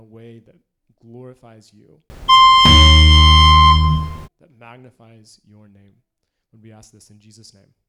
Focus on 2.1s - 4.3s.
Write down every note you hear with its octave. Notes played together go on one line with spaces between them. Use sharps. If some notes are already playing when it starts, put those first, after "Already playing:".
C6
D#2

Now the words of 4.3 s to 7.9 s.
that magnifies your name. Would we ask this in Jesus' name?